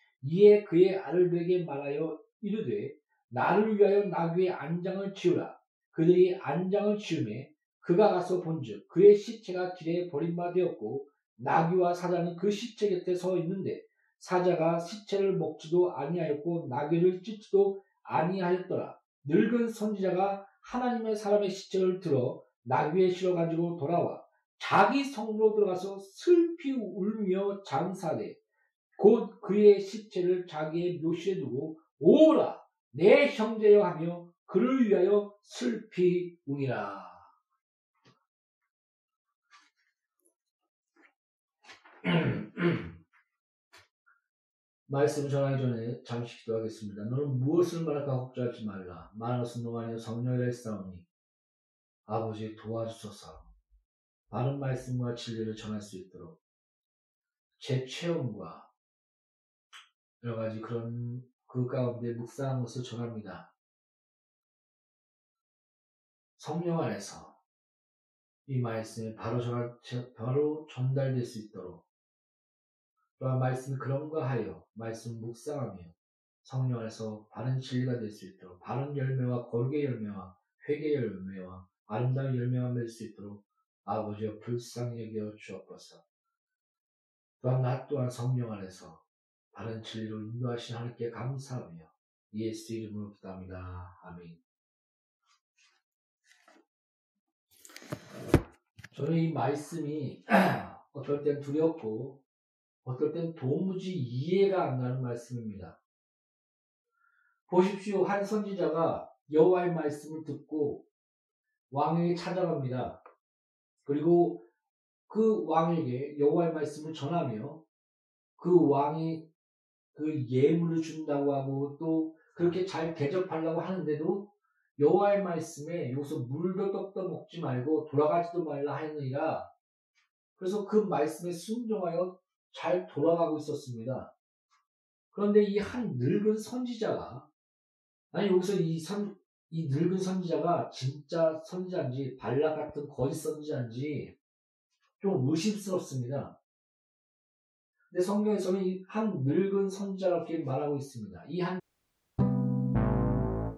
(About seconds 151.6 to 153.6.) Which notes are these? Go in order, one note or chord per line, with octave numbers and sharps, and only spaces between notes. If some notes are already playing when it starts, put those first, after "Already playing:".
C3 G3 B3
A1